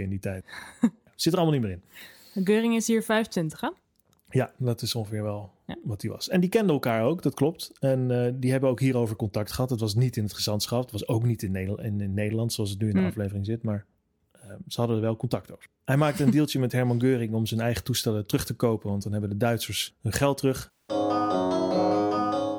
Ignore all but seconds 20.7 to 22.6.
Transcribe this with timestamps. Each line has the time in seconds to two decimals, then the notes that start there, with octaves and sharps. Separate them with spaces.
20.90 G#2 C#4
21.10 B3
21.30 F#2 C#4
21.51 E4
21.71 G#2 F#3
21.92 G#3
22.11 G#2 B3
22.32 C#4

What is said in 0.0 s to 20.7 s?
in die tijd. Zit er allemaal niet meer in. Geuring is hier 25, hè? Ja, dat is ongeveer wel Ja. wat die was. En die kenden elkaar ook, dat klopt. En eh, die hebben ook hierover contact gehad. Het was niet in het gezantschap. Het was ook niet in, Nederland, in, in Nederland, zoals het nu in de Hmm. aflevering zit. Maar eh, ze hadden er wel contact over. Hij maakte een deeltje met Herman Geuring om zijn eigen toestellen terug te kopen. Want dan hebben de Duitsers hun geld terug.